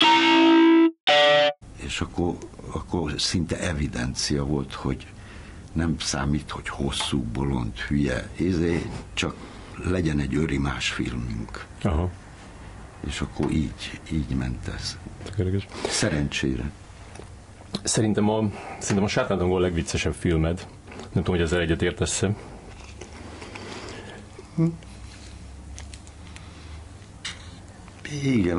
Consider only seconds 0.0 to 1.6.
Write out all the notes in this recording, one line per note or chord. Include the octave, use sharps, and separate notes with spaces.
E4 A#5
D5 F#5